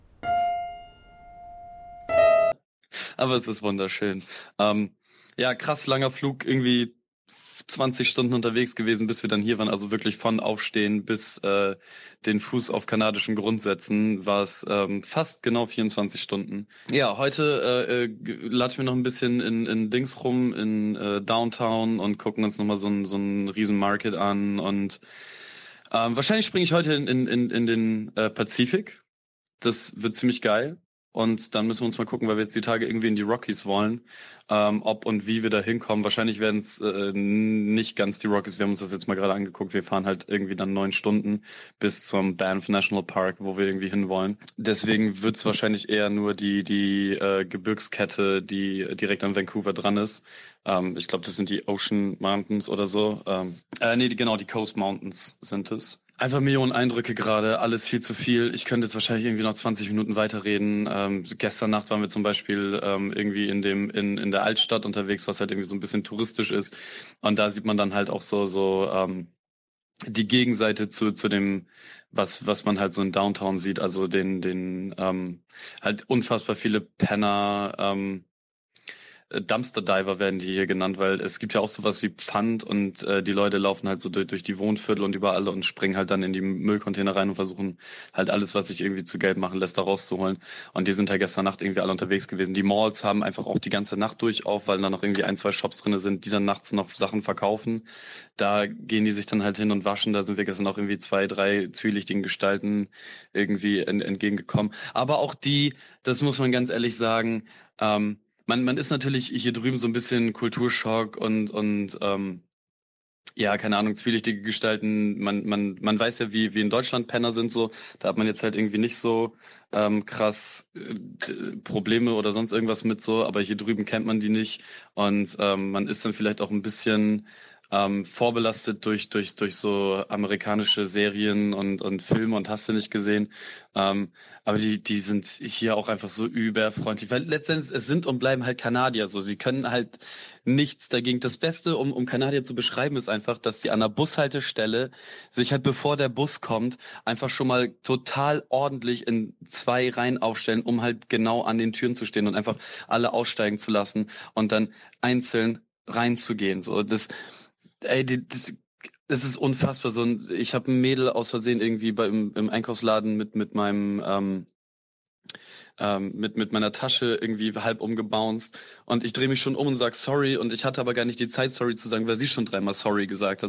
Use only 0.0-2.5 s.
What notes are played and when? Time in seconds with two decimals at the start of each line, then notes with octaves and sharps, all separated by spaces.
0.23 F5
2.09 E5
2.18 D#5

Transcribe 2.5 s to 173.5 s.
Aber es ist wunderschön. Ähm, ja, krass langer Flug, irgendwie 20 Stunden unterwegs gewesen, bis wir dann hier waren. Also wirklich von Aufstehen bis äh, den Fuß auf kanadischen Grund setzen, war es ähm, fast genau 24 Stunden. Ja, heute äh, äh, latschen wir noch ein bisschen in, in Dings rum, in äh, Downtown und gucken uns nochmal so, ein, so einen riesen Market an und ähm, wahrscheinlich springe ich heute in, in, in den äh, Pazifik. Das wird ziemlich geil. Und dann müssen wir uns mal gucken, weil wir jetzt die Tage irgendwie in die Rockies wollen, ähm, ob und wie wir da hinkommen. Wahrscheinlich werden es äh, nicht ganz die Rockies. Wir haben uns das jetzt mal gerade angeguckt. Wir fahren halt irgendwie dann neun Stunden bis zum Banff National Park, wo wir irgendwie hinwollen. Deswegen wird es wahrscheinlich eher nur die die äh, Gebirgskette, die direkt an Vancouver dran ist. Ähm, ich glaube, das sind die Ocean Mountains oder so. Ähm, äh, nee, genau, die Coast Mountains sind es. Einfach Millionen Eindrücke gerade, alles viel zu viel. Ich könnte jetzt wahrscheinlich irgendwie noch 20 Minuten weiterreden. Ähm, gestern Nacht waren wir zum Beispiel ähm, irgendwie in dem in, in der Altstadt unterwegs, was halt irgendwie so ein bisschen touristisch ist. Und da sieht man dann halt auch so so ähm, die Gegenseite zu zu dem was was man halt so in Downtown sieht, also den den ähm, halt unfassbar viele Penner. Ähm, äh, Dumpster Diver werden die hier genannt, weil es gibt ja auch sowas wie Pfand und äh, die Leute laufen halt so durch, durch die Wohnviertel und überall und springen halt dann in die Müllcontainer rein und versuchen halt alles, was sich irgendwie zu Geld machen lässt, da rauszuholen. Und die sind halt gestern Nacht irgendwie alle unterwegs gewesen. Die Malls haben einfach auch die ganze Nacht durch auf, weil da noch irgendwie ein, zwei Shops drinne sind, die dann nachts noch Sachen verkaufen. Da gehen die sich dann halt hin und waschen. Da sind wir gestern auch irgendwie zwei, drei zwielichtigen Gestalten irgendwie entgegengekommen. Aber auch die, das muss man ganz ehrlich sagen, ähm, man, man ist natürlich hier drüben so ein bisschen Kulturschock und, und ähm, ja, keine Ahnung, zwielichtige Gestalten. Man, man, man weiß ja, wie, wie in Deutschland Penner sind so. Da hat man jetzt halt irgendwie nicht so ähm, krass äh, Probleme oder sonst irgendwas mit so, aber hier drüben kennt man die nicht. Und ähm, man ist dann vielleicht auch ein bisschen ähm, vorbelastet durch, durch, durch so amerikanische Serien und, und Filme und hast du nicht gesehen. Ähm, aber die, die sind hier auch einfach so überfreundlich, weil letztendlich es sind und bleiben halt Kanadier so. Sie können halt nichts dagegen. Das Beste, um, um Kanadier zu beschreiben, ist einfach, dass sie an der Bushaltestelle sich halt bevor der Bus kommt, einfach schon mal total ordentlich in zwei Reihen aufstellen, um halt genau an den Türen zu stehen und einfach alle aussteigen zu lassen und dann einzeln reinzugehen. So, das, ey, die, das, es ist unfassbar. So ein, ich habe ein Mädel aus Versehen irgendwie beim im Einkaufsladen mit mit meinem ähm, ähm, mit mit meiner Tasche irgendwie halb umgebounced und ich drehe mich schon um und sag sorry und ich hatte aber gar nicht die Zeit sorry zu sagen, weil sie schon dreimal sorry gesagt hat.